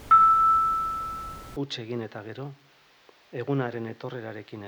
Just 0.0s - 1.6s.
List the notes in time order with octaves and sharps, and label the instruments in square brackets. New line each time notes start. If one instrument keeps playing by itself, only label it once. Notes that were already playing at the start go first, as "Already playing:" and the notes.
[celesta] E6